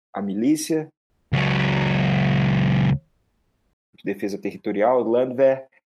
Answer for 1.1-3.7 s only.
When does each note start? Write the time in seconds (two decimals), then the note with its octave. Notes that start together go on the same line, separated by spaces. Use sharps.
1.33 C#2 F#3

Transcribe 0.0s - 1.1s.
a milícia,